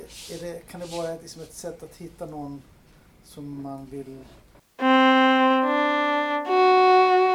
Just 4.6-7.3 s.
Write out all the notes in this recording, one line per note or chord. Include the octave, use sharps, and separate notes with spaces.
C4
D4
F#4